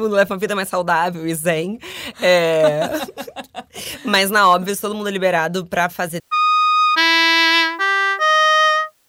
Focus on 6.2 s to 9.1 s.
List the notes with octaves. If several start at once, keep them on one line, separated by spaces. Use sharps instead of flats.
D#6
E4
G4
D#5